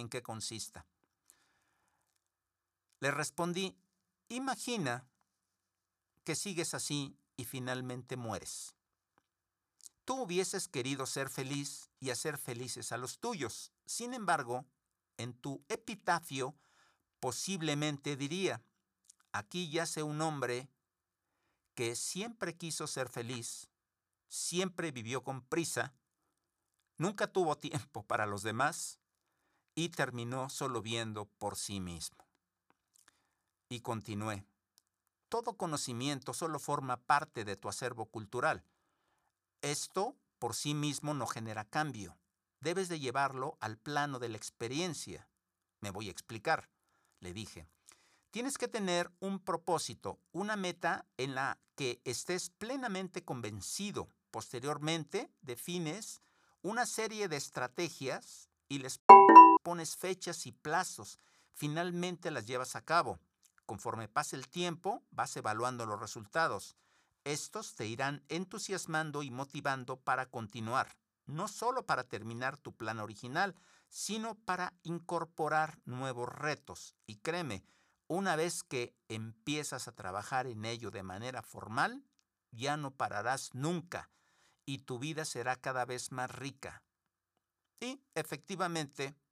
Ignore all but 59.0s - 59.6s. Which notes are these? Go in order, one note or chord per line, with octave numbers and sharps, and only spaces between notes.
G4 G5 B5
E4
B5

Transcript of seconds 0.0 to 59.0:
en qué consista. Le respondí, imagina que sigues así y finalmente mueres. Tú hubieses querido ser feliz y hacer felices a los tuyos. Sin embargo, en tu epitafio posiblemente diría, aquí yace un hombre que siempre quiso ser feliz, siempre vivió con prisa, nunca tuvo tiempo para los demás y terminó solo viendo por sí mismo. Y continué, todo conocimiento solo forma parte de tu acervo cultural esto por sí mismo no genera cambio. Debes de llevarlo al plano de la experiencia. Me voy a explicar, le dije. Tienes que tener un propósito, una meta en la que estés plenamente convencido. Posteriormente, defines una serie de estrategias y les